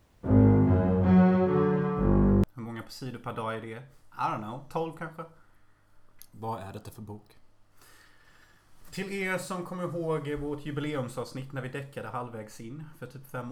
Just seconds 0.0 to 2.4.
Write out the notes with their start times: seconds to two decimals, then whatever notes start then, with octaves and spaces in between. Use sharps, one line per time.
0.24 G#1
0.65 F#2
1.04 F#3
1.47 D3
1.98 G1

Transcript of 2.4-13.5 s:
Hur många sidor per dag är det? I don't know. 12 kanske? Vad är detta för bok? Till er som kommer ihåg vårt jubileumsavsnitt när vi däckade halvvägs in för typ fem